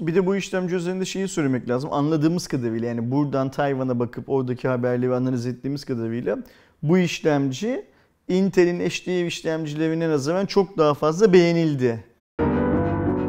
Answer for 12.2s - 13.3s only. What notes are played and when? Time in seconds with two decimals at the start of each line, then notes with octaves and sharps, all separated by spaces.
12.39 E2 D3 G3 A#3 A#4
12.56 B4
12.72 G1 G2 E3
13.06 D3 F#3 B3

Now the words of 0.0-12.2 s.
Bir de bu işlemci üzerinde şeyi söylemek lazım. Anladığımız kadarıyla yani buradan Tayvan'a bakıp oradaki haberleri analiz ettiğimiz kadarıyla bu işlemci Intel'in HDF işlemcilerine nazaran çok daha fazla beğenildi.